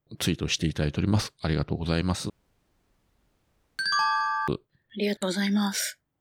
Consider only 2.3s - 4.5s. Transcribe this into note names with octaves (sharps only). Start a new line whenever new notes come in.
G6
G#6
D6
A5